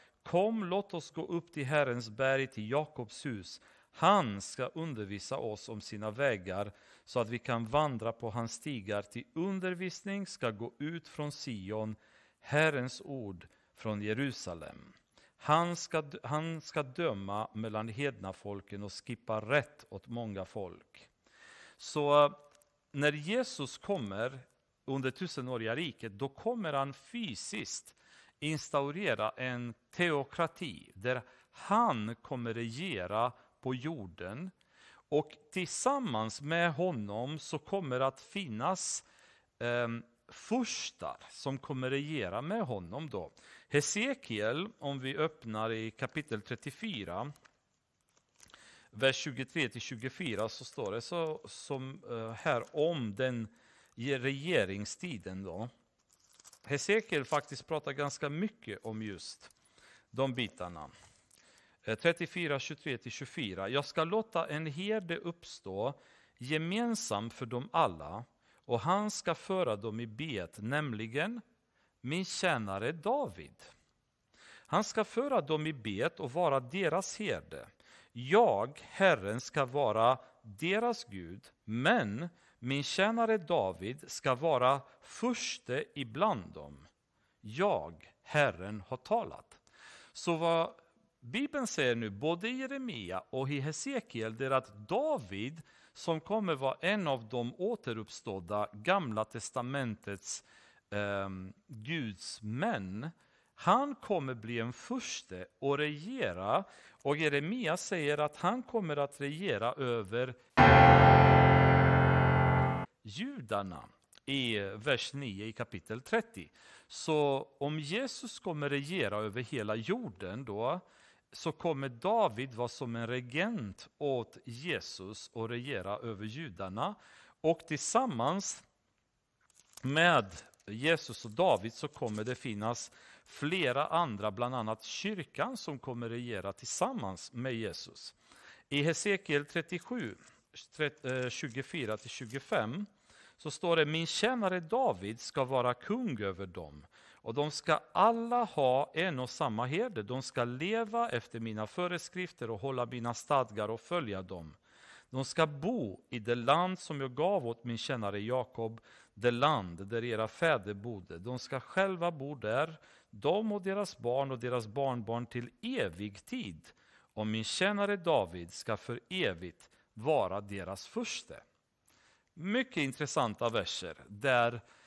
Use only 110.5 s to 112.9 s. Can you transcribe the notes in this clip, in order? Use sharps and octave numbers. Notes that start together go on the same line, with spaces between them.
F1 D#2 G5